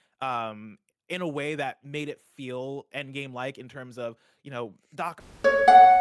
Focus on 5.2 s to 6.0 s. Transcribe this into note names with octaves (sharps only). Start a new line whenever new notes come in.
C#5
F#5